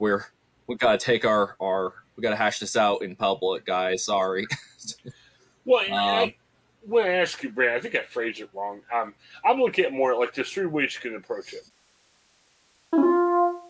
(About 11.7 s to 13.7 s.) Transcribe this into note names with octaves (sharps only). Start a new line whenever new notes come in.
E4
C#4
F4